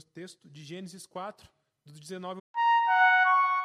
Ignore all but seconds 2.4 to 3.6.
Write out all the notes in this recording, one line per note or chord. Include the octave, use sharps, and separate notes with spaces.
A#5
F#5
C#6